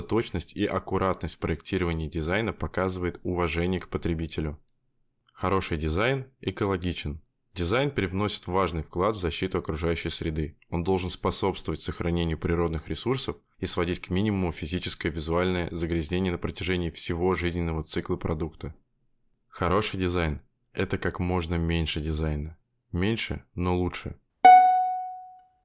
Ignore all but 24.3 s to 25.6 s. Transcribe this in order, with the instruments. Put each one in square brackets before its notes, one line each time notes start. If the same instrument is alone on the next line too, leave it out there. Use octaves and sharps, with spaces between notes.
[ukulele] F#5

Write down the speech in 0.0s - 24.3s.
точность и аккуратность в проектировании дизайна показывает уважение к потребителю. Хороший дизайн экологичен. Дизайн привносит важный вклад в защиту окружающей среды. Он должен способствовать сохранению природных ресурсов и сводить к минимуму физическое и визуальное загрязнение на протяжении всего жизненного цикла продукта. Хороший дизайн– это как можно меньше дизайна. Меньше, но лучше.